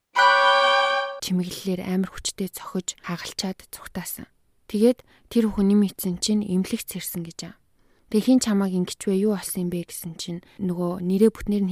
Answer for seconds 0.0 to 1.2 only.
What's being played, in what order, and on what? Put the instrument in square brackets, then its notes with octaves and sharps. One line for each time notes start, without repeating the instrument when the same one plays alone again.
[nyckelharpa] C#5 D6 [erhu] G5 [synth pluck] B5 F#6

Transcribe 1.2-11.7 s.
чимэглэлээр амар хүчтэй цохиж хагалчаад зүгтаасан. Тэгээд тэр хүүхэн нэм ийцэн чинь эмнэлэгт цэрсэн гэж аа. Тэгээ хин чамааг ингэж вэ юу болсон юм бэ гэсэн чинь нөгөө нэрээ бүтнээр нь